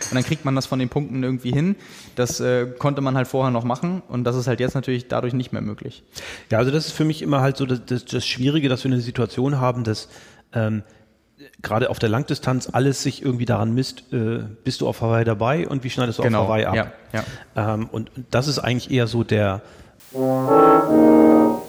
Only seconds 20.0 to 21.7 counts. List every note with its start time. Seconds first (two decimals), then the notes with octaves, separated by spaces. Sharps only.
20.15 C3
20.48 D#3 E3 C#4 D4 G#4 A4
20.87 A#1 D#2 C#3 A#3 D#4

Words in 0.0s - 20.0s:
Und dann kriegt man das von den Punkten irgendwie hin. Das äh, konnte man halt vorher noch machen und das ist halt jetzt natürlich dadurch nicht mehr möglich. Ja, also das ist für mich immer halt so das, das, das Schwierige, dass wir eine Situation haben, dass ähm, gerade auf der Langdistanz alles sich irgendwie daran misst, äh, bist du auf Hawaii dabei und wie schneidest du Genau, auf Hawaii ab. ja, ja. Ähm, und das ist eigentlich eher so der,